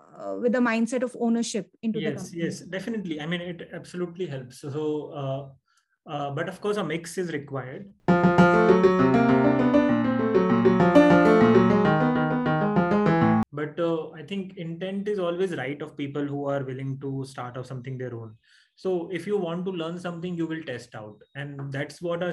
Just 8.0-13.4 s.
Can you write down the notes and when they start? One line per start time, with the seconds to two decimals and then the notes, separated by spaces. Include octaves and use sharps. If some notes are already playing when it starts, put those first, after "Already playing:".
8.08 F3
8.23 F3
8.38 F3
8.54 A3
8.69 F#3
8.83 F#3
8.99 C3
9.14 A#3
9.29 C3
9.44 D4
9.59 B3
9.74 D4
9.89 A#2
10.04 C4
10.19 A3
10.35 F#3
10.50 A#2
10.65 F#3
10.80 F3
10.95 D4
11.10 F3
11.25 A3
11.41 A#2
11.55 F#3
11.70 G#3
11.85 D#3
12.00 B3
12.15 D#3
12.30 B3
12.46 D#3
12.61 G#3
12.76 F3
12.91 G#3
13.06 E3
13.22 A2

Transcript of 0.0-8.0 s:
uh, with the mindset of ownership into yes, the company. Yes, definitely. I mean, it absolutely helps. So, uh, uh, but of course, a mix is required.